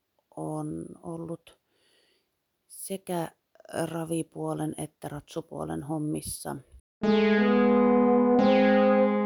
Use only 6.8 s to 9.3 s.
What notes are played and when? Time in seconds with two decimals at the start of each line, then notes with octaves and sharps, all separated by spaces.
7.03 G#3 A3
7.38 B3
8.38 G#3 C4